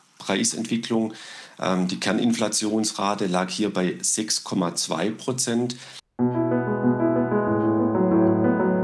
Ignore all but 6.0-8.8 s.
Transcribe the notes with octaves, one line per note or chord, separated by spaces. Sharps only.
B2
E4
B3
G#3
B2
E4
B3
G#3
A2
A2
B3
F#3
A2
A2
B3
F#3